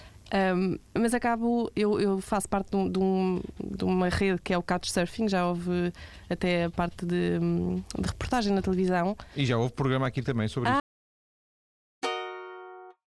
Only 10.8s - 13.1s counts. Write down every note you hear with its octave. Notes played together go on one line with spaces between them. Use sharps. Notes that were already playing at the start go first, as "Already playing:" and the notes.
F#4 A#4 D#5